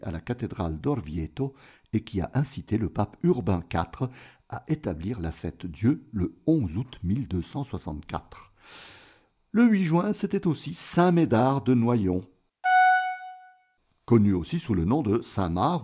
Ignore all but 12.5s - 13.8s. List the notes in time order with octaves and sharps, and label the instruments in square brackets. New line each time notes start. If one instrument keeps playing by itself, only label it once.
[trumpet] F#5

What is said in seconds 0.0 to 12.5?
à la cathédrale d'Orvieto et qui a incité le pape Urbain IV à établir la fête Dieu le 11 août 1264. Le 8 juin, c'était aussi Saint Médard de Noyon,